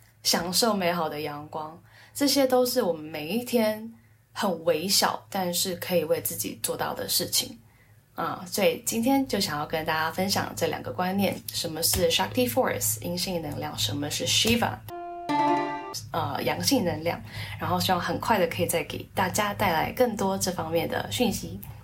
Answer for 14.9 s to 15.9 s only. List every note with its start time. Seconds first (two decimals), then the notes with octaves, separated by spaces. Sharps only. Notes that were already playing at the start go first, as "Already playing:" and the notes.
Already playing: F4
15.29 D4
15.39 E4
15.47 F4
15.56 G4